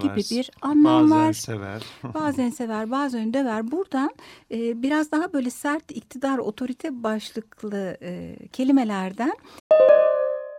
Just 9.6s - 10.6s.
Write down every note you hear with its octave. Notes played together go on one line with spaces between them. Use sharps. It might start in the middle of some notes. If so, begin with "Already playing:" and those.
D#5
C5
D5